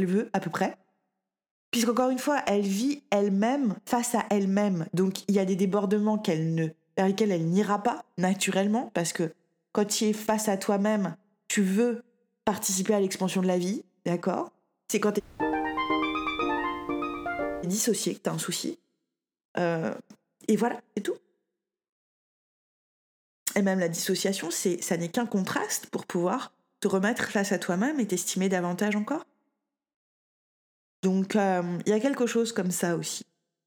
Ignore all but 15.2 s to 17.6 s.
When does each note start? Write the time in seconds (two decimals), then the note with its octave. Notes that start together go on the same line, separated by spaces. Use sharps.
15.40 D#4 G4 A#4 A5
15.53 G5
15.65 A#5
15.77 C6
15.90 D#4 G4 A#4 C6
16.02 D6
16.15 D#6
16.27 D6
16.39 D4 F4 A#4 D#6
16.49 A5
16.57 A#5
16.64 C6
16.89 D4 F4 A#4 D6
17.02 D#6
17.14 D6
17.26 F5
17.39 D4 G4 A#4 D5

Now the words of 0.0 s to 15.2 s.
veut à peu près, puisqu'encore une fois, elle vit elle-même face à elle-même. Donc il y a des débordements qu'elle ne, vers lesquels elle n'ira pas naturellement, parce que quand tu es face à toi-même, tu veux participer à l'expansion de la vie, d'accord? C'est quand tu